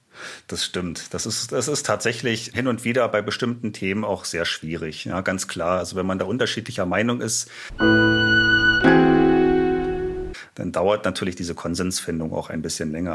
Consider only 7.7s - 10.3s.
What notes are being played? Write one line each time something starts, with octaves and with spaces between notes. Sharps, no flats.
A2 B4 F#6
E3 C4 F#4 G#4 G#6